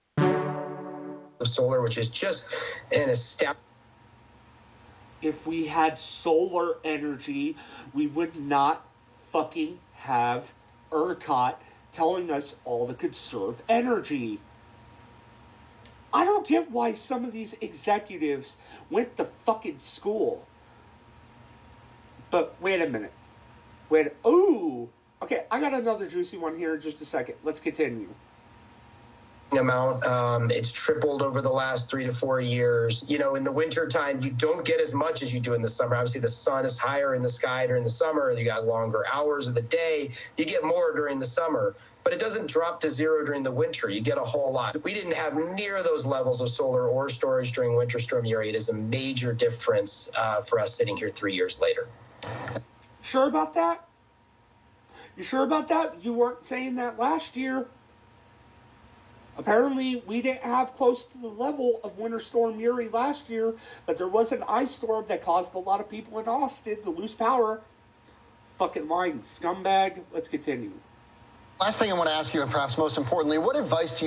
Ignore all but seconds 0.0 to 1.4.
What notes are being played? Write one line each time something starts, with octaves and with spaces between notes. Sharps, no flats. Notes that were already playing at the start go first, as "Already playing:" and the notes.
D3 F#3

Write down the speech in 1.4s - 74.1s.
of solar, which is just an astounding. If we had solar energy, we would not fucking have ERCOT telling us all to conserve energy. I don't get why some of these executives went to fucking school. But wait a minute. Wait. Ooh. Okay, I got another juicy one here in just a second. Let's continue. amount. Um, it's tripled over the last three to four years. You know, in the winter time, you don't get as much as you do in the summer. Obviously, the sun is higher in the sky during the summer. You got longer hours of the day. You get more during the summer, but it doesn't drop to zero during the winter. You get a whole lot. We didn't have near those levels of solar or storage during Winter Storm Uri. It is a major difference uh, for us sitting here three years later. Sure about that? You sure about that? You weren't saying that last year. Apparently, we didn't have close to the level of Winter Storm Uri last year, but there was an ice storm that caused a lot of people in Austin to lose power. Fucking lying scumbag. Let's continue. Last thing I want to ask you, and perhaps most importantly, what advice do